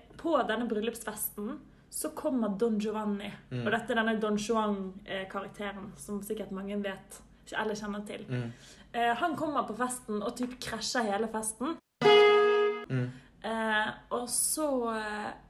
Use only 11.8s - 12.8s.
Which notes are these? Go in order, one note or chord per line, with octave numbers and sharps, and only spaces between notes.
A#3 G#4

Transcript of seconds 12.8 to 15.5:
Mm. Eh, og så eh,